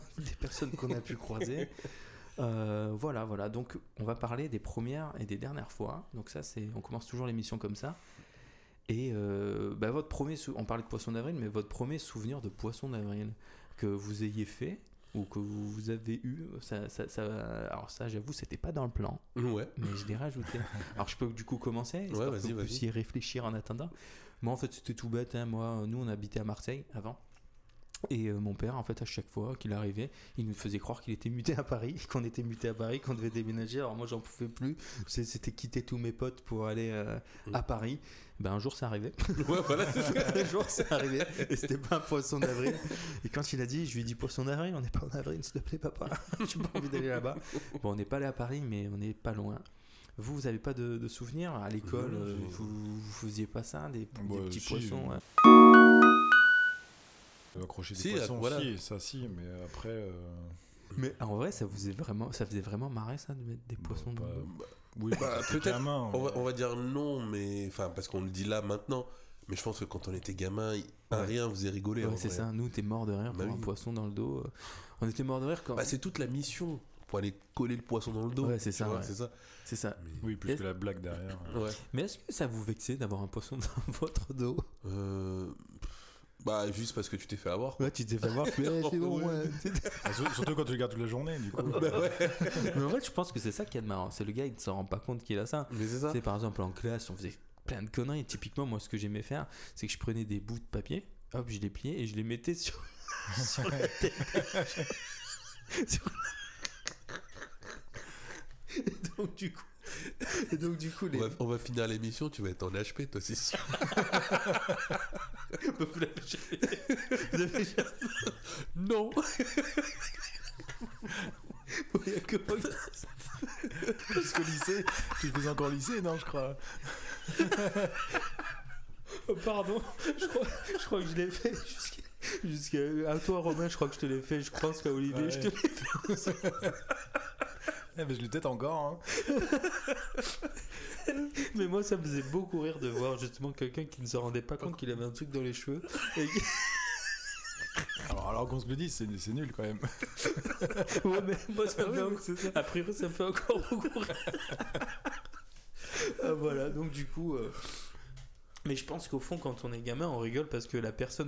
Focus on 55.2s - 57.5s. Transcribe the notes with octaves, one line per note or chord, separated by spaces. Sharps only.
D#6
A#3 D#4 F#4 C#6
F#6
D#6
F#6